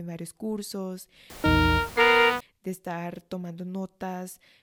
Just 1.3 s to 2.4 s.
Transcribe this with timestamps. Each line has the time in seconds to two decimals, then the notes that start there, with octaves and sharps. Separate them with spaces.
1.44 A#1 E2 D#4 A#4
1.97 B3 A#4 C7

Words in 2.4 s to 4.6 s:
de estar tomando notas,